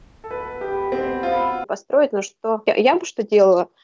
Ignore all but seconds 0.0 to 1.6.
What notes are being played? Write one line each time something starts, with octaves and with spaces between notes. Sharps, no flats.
A4
B2 B4
B3 E4 G4
B2 C4
B3 E4 F4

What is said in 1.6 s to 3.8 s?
построить, но что я, я бы что делала?